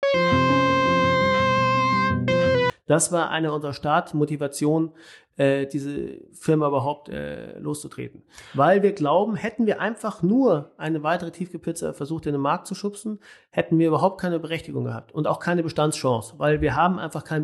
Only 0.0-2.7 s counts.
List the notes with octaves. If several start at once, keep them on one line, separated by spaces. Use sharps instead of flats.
C#5
F3 C5
C3
C#4
A#3
F3
C3
G3
B2
B2
C4
G3
B2
F3 C5
C3
B4